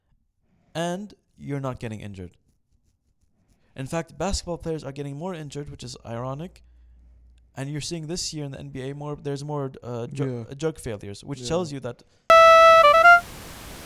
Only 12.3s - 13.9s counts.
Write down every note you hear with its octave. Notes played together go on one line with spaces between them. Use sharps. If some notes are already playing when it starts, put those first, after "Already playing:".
Already playing: E5
D5
E5
F5